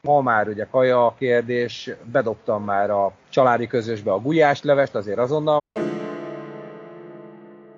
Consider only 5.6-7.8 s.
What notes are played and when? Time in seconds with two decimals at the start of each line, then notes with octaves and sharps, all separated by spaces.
5.76 D3 E3 F3 G#3 A3